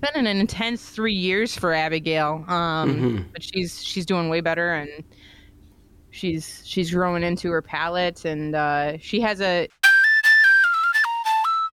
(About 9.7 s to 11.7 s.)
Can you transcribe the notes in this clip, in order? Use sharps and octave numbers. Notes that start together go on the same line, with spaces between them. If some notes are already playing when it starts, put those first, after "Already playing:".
G6
A6
A6
G6
F6
E6
F6
A6
A#5
A5
E6